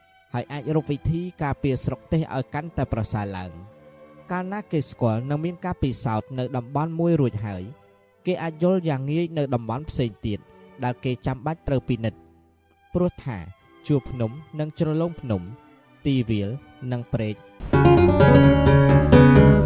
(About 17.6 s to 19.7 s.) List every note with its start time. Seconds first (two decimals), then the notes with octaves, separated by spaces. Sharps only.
17.73 C#3 F#4
17.85 F4
17.97 F#2 F4
18.08 D4
18.20 C#3 C#4
18.28 B3
18.35 C#4
18.43 D2
18.66 C#3
18.89 D2
19.12 C#3 B3
19.35 D2 G#3